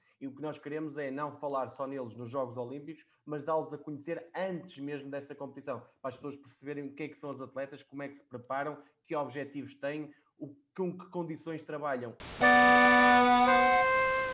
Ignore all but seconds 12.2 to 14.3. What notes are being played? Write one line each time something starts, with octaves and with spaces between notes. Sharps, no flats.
B3 D5 F#5
C5